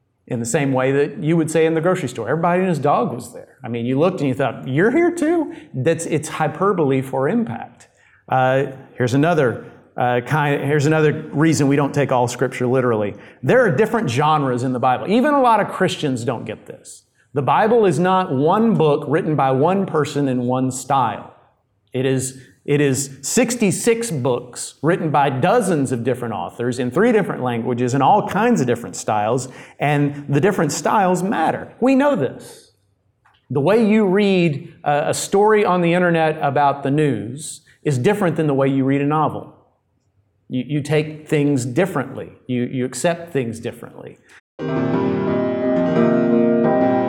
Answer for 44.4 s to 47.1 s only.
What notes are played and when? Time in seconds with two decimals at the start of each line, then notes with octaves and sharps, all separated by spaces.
44.59 D#3 C4 G4 C5
44.68 C3
44.76 A#2
44.94 G2 C4 G4 C5
45.27 A#2 C4 G4 D#5
45.62 C4 G4 D#5
45.76 F3
45.86 D#3
45.95 C3 A#3 F4 A#4 D#5
46.30 A#3 F4 A#4 D#5
46.63 G2 C4 G4 C5 D#5 G5
46.81 A#2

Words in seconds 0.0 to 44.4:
in the same way that you would say in the grocery store, everybody and his dog was there. I mean, you looked and you thought, you're here too? That's, it's hyperbole for impact. Uh, here's another uh, kind of, here's another reason we don't take all scripture literally. There are different genres in the Bible. Even a lot of Christians don't get this. The Bible is not one book written by one person in one style. It is, it is 66 books written by dozens of different authors in three different languages in all kinds of different styles, and the different styles matter. We know this. The way you read a story on the internet about the news is different than the way you read a novel. You, you take things differently, you, you accept things differently.